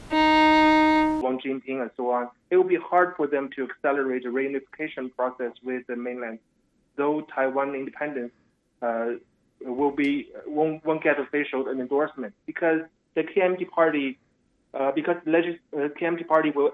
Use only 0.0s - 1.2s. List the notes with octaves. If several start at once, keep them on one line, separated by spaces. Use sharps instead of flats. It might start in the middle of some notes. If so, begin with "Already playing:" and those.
D#4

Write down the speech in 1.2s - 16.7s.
Wang Jinping, and so on, it will be hard for them to accelerate the reunification process with the mainland. Though Taiwan independence uh, will be won't, won't get official endorsement because the KMT party, uh, because the legis- uh, KMT party will